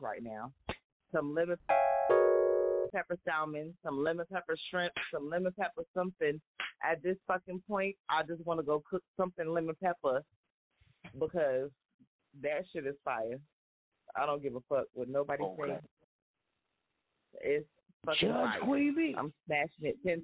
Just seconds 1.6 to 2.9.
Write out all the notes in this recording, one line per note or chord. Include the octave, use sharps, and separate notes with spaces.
C#5 E5 F5 G5 G#5
F#4 G#4 A#4 B4 C#5 D#5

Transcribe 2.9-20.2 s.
pepper salmon, some lemon pepper shrimp, some lemon pepper something. At this fucking point, I just want to go cook something lemon pepper because that shit is fire. I don't give a fuck what nobody Okay. says. It's fucking Judge fire. Queen I'm smashing it ten